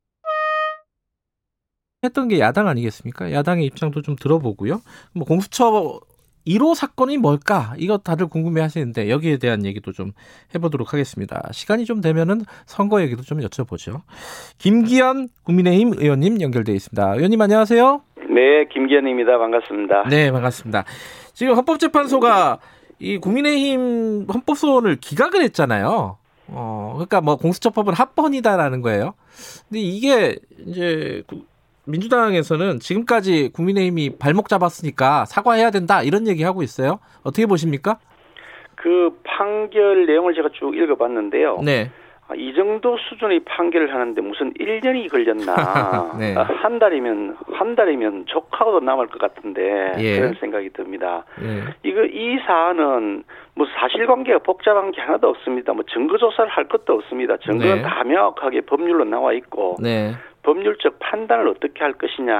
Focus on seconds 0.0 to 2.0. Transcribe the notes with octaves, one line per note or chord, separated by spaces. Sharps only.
D#5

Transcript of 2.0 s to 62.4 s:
했던 게 야당 아니겠습니까? 야당의 입장도 좀 들어보고요. 뭐 공수처 1호 사건이 뭘까? 이거 다들 궁금해 하시는데 여기에 대한 얘기도 좀 해보도록 하겠습니다. 시간이 좀 되면은 선거 얘기도 좀 여쭤보죠. 김기현 국민의힘 의원님 연결돼 있습니다. 의원님 안녕하세요. 네, 김기현입니다. 반갑습니다. 네, 반갑습니다. 지금 헌법재판소가 이 국민의힘 헌법소원을 기각을 했잖아요. 어, 그러니까 뭐 공수처법은 합헌이다라는 거예요. 근데 이게 이제 민주당에서는 지금까지 국민의힘이 발목 잡았으니까 사과해야 된다 이런 얘기 하고 있어요. 어떻게 보십니까? 그 판결 내용을 제가 쭉 읽어봤는데요. 네. 아, 이 정도 수준의 판결을 하는데 무슨 1년이 걸렸나. 네. 아, 한 달이면, 한 달이면 족하고도 남을 것 같은데. 예. 그런 생각이 듭니다. 예. 이거, 이 사안은 뭐 사실관계가 복잡한 게 하나도 없습니다. 뭐 증거조사를 할 것도 없습니다. 증거는 네. 다 명확하게 법률로 나와 있고. 네. 법률적 판단을 어떻게 할 것이냐